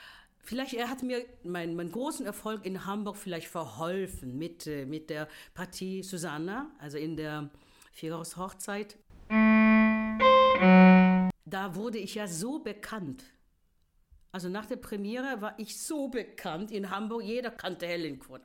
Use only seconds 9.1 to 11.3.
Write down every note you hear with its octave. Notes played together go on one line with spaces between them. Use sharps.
A3
C5
F#3